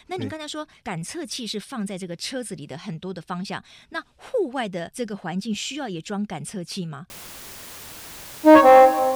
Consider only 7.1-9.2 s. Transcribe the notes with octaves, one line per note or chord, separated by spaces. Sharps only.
D#4
C#5
C4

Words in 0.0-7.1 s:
那你刚才说感测器是放在这个车子里的很多的方向，那户外的这个环境需要也装感测器吗？